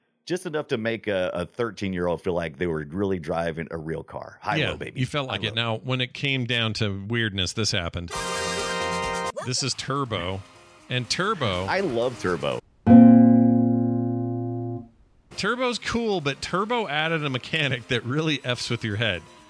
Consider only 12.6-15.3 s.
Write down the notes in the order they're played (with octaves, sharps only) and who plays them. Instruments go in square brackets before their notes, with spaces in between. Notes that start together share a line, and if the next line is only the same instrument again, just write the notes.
[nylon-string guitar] A#2 C4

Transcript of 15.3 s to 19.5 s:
Turbo's cool, but Turbo added a mechanic that really f's with your head.